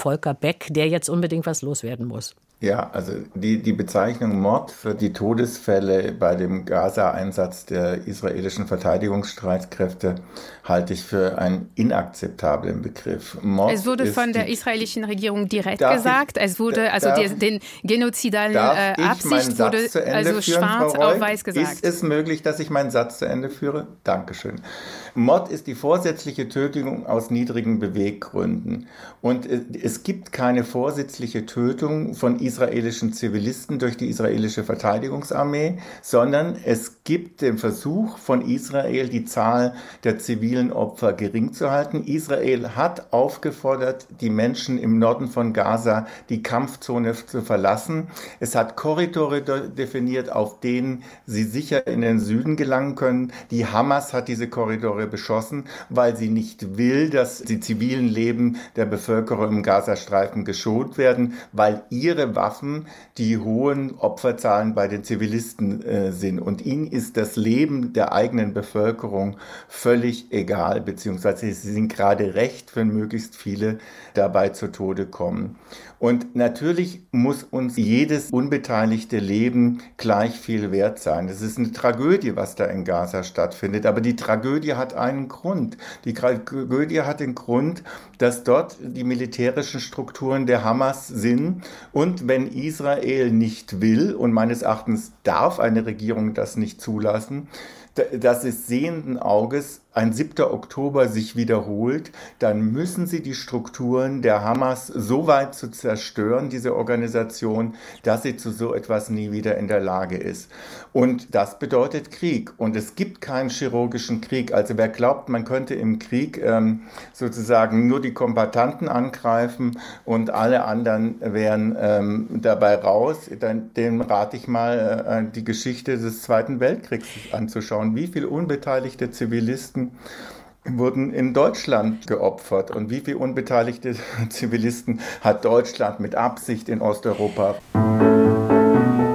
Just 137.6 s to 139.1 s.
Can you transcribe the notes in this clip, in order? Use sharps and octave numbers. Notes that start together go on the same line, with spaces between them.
A2
A3 C#4 A4
A2
A3 C#4 A4
B2
A4